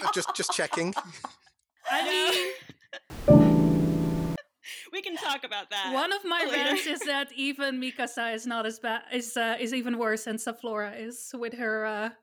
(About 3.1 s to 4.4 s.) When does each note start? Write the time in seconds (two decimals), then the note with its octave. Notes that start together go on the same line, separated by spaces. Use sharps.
3.28 D2 C#3 E3 G3 D4 D5